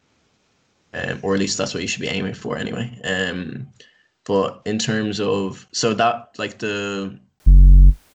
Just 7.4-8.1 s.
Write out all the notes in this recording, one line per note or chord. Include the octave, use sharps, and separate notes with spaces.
F#1